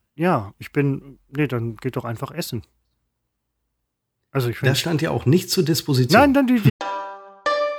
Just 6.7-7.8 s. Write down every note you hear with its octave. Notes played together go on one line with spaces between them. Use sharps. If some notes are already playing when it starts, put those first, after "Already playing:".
G3
D5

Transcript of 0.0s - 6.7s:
ja, ich bin, nee, dann geht doch einfach essen. Also ich Da finde, stand ja auch nicht zur Disposition. nein, dann,